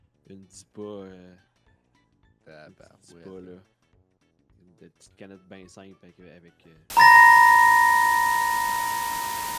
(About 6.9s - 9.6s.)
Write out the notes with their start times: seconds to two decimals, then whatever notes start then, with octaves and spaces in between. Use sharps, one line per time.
6.97 A#5 B5 A6 A#6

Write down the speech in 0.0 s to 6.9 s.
Une DIPA. Euh, Ah, une petite ouais. DIPA, là. Une petite canette bien simple avec, avec euh,